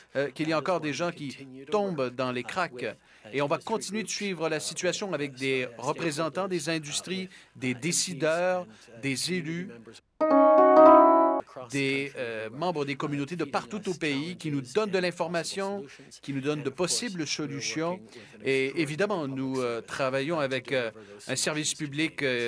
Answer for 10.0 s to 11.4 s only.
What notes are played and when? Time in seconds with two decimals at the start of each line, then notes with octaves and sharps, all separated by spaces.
10.21 D#4
10.30 C#4
10.58 F#4
10.76 D#4
10.86 E4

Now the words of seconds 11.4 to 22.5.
des euh, membres des communautés de partout au pays qui nous donnent de l'information, qui nous donnent de possibles solutions. Et évidemment, nous euh, travaillons avec un service public